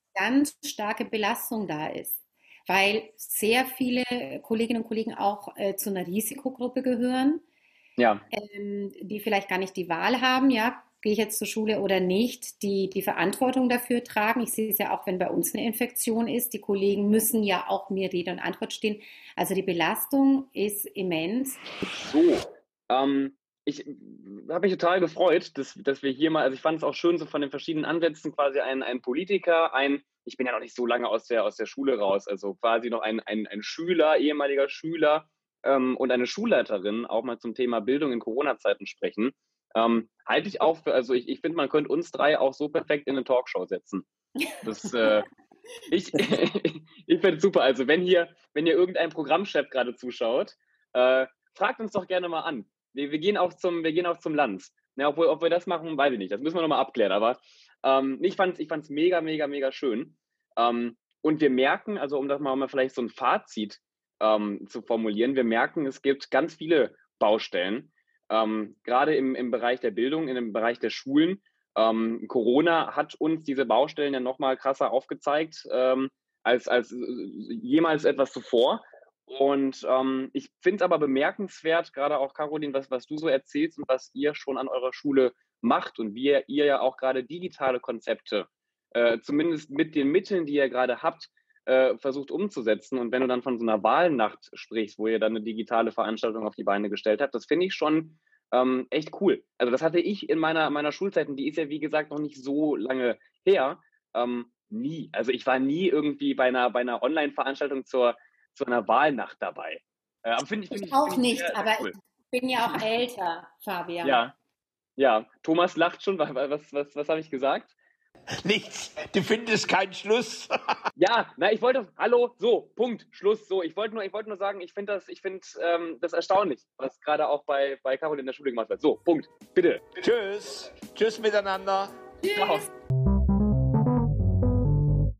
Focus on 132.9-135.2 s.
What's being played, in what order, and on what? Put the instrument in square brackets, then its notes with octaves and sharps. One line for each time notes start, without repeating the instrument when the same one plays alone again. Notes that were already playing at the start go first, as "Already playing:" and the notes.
Already playing: [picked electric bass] C3
C2 G3
C2 G3
G#3
C3
D3 A3
B3
G#1 A#3
F#2
G#1 B3
D3
G#1